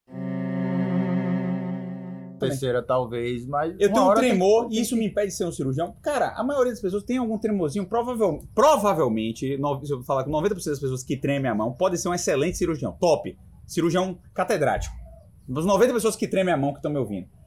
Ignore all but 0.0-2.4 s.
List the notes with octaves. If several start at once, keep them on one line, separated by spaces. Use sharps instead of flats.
C3 F#3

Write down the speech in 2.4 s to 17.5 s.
terceira talvez, mas Eu tenho um tremor e isso me impede de ser um cirurgião. Cara, a maioria das pessoas tem algum tremorzinho. Provavel, provavelmente, no- se eu falar que 90% das pessoas que tremem a mão podem ser um excelente cirurgião. Top. Cirurgião catedrático. Das 90 pessoas que tremem a mão que estão me ouvindo.